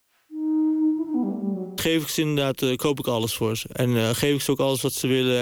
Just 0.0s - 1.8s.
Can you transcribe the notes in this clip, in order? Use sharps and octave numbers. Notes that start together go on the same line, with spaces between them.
D#4
E4
D#4
B3
G3
A3
G3
F#3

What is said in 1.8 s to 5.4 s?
geef ik ze inderdaad, uh, koop ik alles voor ze. En geef ik ze ook alles wat ze willen.